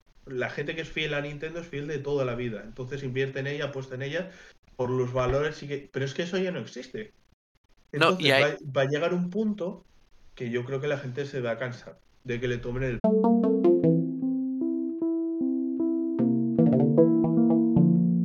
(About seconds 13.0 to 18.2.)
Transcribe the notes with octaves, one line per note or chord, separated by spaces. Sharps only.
G3 A3
A#3
A3 C4
F3
E3 C4
C4
E4
E4
C4
E4
C3 A#3
E3 A#3
D3
C3
D3
E3 E4
E3
A#3
E3
D3 F3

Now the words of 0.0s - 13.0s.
La gente que es fiel a Nintendo es fiel de toda la vida. Entonces invierte en ella, apuesta en ella. por los valores, sí que... pero es que eso ya no existe. No, Entonces y hay- va, va a llegar un punto que yo creo que la gente se va a cansar de que le tomen el